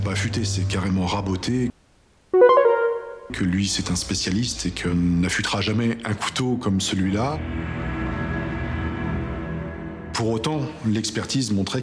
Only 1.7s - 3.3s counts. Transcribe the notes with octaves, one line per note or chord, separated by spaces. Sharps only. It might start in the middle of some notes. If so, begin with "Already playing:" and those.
F#4
B4
C6
C#5
A#4